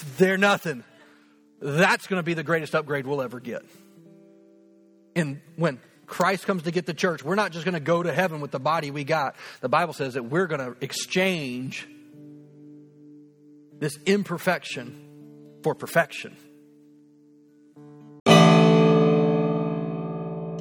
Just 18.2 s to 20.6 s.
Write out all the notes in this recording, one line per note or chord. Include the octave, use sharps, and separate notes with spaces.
A1 D3 B5